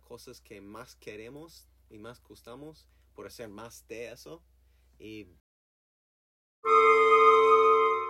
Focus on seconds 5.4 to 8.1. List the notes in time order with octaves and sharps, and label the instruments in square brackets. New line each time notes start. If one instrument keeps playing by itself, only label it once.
[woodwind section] F#2 A4 C6 C#6 D#6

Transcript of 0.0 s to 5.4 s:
cosas que más queremos y más gustamos por hacer más de eso y